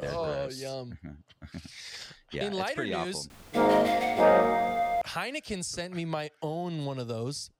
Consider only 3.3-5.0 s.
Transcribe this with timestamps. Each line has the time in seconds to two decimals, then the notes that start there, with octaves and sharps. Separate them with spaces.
3.54 G#1 G#2 D#3 A#3 F5
3.69 D#5
3.85 F5
4.00 F#5
4.16 G#2 F#3 A#3 D#4 F5